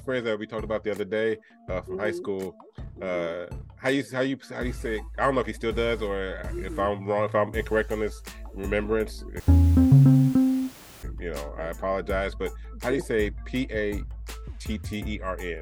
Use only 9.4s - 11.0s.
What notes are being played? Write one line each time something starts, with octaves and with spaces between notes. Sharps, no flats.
E2 C#4
C4
C#3
C4
C4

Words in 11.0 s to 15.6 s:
you know i apologize but how do you say p-a-t-t-e-r-n